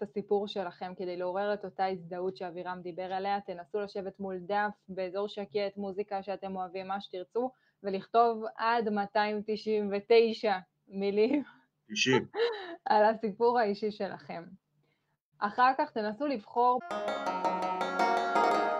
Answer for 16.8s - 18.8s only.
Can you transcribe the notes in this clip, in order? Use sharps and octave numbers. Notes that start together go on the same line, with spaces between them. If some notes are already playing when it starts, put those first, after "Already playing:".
Already playing: F4
G#3
C#4
F#3
F#3
F#3
C#4
A#3 F#4
C#4
A#3 G#4
F#4
D#3 G#4